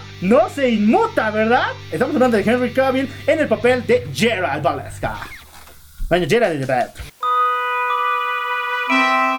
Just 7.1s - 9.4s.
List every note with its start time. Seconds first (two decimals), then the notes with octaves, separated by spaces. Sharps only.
7.23 B4 D#6
7.90 D6
8.90 C4 E5 D7